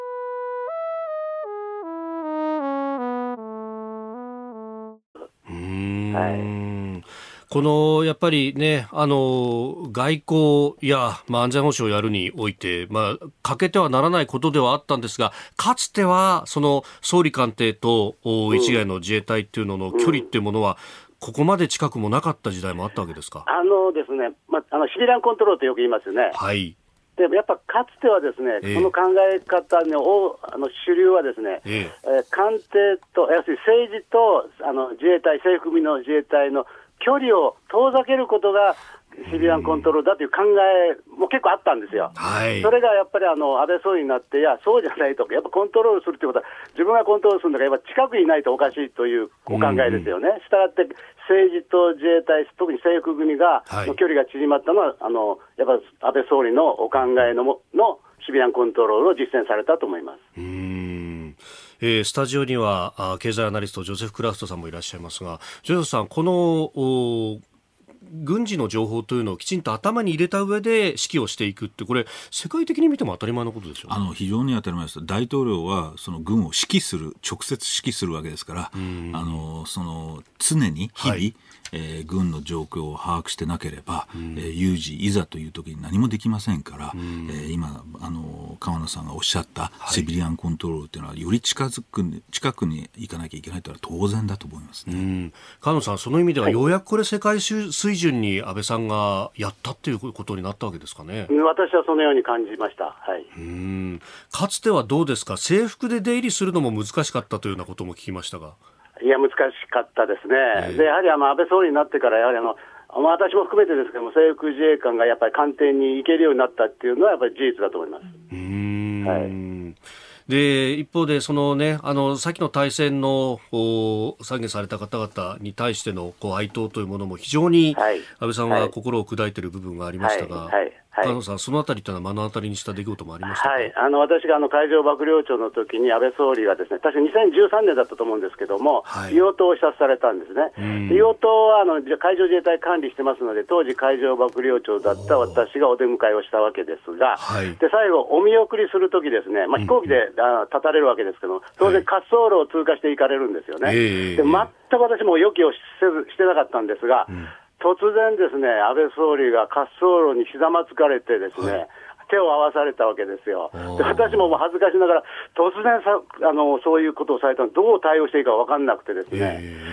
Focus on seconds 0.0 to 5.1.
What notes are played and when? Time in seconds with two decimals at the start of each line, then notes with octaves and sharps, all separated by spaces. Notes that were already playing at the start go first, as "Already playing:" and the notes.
Already playing: B4
0.69 E5
1.07 D#5
1.45 G#4
1.83 E4
2.22 D#4
2.60 C#4
2.98 B3
3.37 A3
4.14 B3
4.52 A3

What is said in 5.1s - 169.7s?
はいこのやっぱりね、あの外交や、まあ、安全保障をやるにおいて、まあ、欠けてはならないことではあったんですが、かつてはその総理官邸と一概の自衛隊っていうのの距離っていうものは、ここまで近くもなかった時代もあったわけですか？あのですね、まあ、あのシビランコントロールとよく言いますよね。はい。でもやっぱかつてはですね、えー、この考え方のあの主流はですね、えー、えー、官邸と、要するに政治とあの自衛隊、制服組の自衛隊の距離を遠ざけることがシビアンコントロールだという考えも結構あったんですよ、はい、それがやっぱりあの安倍総理になって、いや、そうじゃないとか、やっぱコントロールするということは、自分がコントロールするんだから、やっぱ近くにいないとおかしいというお考えですよね、したがって政治と自衛隊、特に制服組が、はい、の距離が縮まったのは、あのやっぱ安倍総理のお考えのものシビアンコントロールを実践されたと思います。うんえー、スタジオにはあ経済アナリストジョセフ・クラフトさんもいらっしゃいますがジョセフさんこの軍事の情報というのをきちんと頭に入れた上で指揮をしていくって、これ、世界的に見ても当たり前のことですよ、ね、あの非常に当たり前です、大統領はその軍を指揮する、直接指揮するわけですから、あのその常に日々、はいえー、軍の状況を把握してなければ、うん、えー、有事、いざという時に何もできませんから、うん、えー、今あの、川野さんがおっしゃったセビリアンコントロールというのは、より近づく近くに行かなきゃいけないというのは当然だと思いますね、うん、川野さん、その意味では、ようやくこれ、世界水準に安倍さんがやったっていうことになったわけですかね。私はそのように感じました、はい、うん。かつてはどうですか、制服で出入りするのも難しかったというようなことも聞きましたが。いや、難しかったですね。で、やはりあの安倍総理になってから、やはりあの、私も含めてですけども、制服自衛官がやっぱり官邸に行けるようになったっていうのは、やっぱり事実だと思います。うん。はい。で一方で、そのね、あの先の大戦の参議された方々に対してのこう哀悼というものも非常に安倍さんは心を砕いている部分がありましたが、はいはい。はい、野さん、そのあたりというのは目の当たりにした出来事もありましたはい、あの私があの海上幕僚長の時に安倍総理がですね、確か2013年だったと思うんですけども、はい、硫黄島を視察されたんですね。硫黄島はあの海上自衛隊管理してますので、当時海上幕僚長だった私がお出迎えをしたわけですが、はい、で最後、お見送りするときですね、まあ、飛行機で、うん、あ立たれるわけですけど当然滑走路を通過していかれるんですよね。はい、で全く私も予期をせずしてなかったんですが、うん突然ですね、安倍総理が滑走路にひざまつかれてですね、はい。手を合わされたわけですよ。で私ももう恥ずかしながら、突然さあのそういうことをされたのどう対応していいか分かんなくてですね、